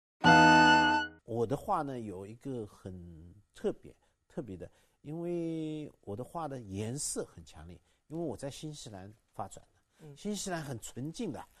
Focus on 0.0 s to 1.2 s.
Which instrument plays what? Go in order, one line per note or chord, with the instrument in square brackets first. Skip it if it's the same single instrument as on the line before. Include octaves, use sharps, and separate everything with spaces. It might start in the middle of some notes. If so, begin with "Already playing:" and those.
[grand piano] E2 B3 F5 [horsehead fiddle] D#4 [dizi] A5 [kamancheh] F#6